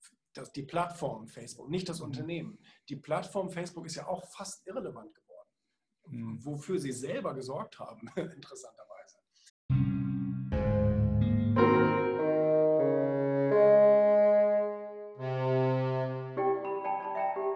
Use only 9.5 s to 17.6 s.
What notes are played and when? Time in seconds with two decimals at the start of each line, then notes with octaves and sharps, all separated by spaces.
9.70 C3 G3 C#4
10.52 D1 G#2
11.21 A#3
11.56 D#3 C4 F#4 A#4
12.18 D#3
12.79 C#3
13.51 G#3
15.17 C3
16.37 E4 G4 D5 G5
16.65 B5
16.84 D5 G5 A5 B5
17.00 D5 A5 B5
17.15 E5 G5 A#5
17.36 G4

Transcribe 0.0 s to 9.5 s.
das, die Plattform Facebook, nicht das mhm. Unternehmen. Die Plattform Facebook ist ja auch fast irrelevant geworden mhm. wofür sie selber gesorgt haben, interessanterweise.